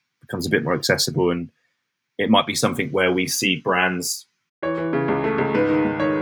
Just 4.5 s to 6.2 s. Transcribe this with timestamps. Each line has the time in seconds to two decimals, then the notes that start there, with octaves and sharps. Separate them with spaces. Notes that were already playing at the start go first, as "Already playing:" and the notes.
4.63 E3 C#5
4.78 E3
4.93 C#3
5.08 C#2
5.24 A3
5.38 C#2
5.54 G#2 B4
5.69 D#3
5.84 G#2
5.99 D#3 C#5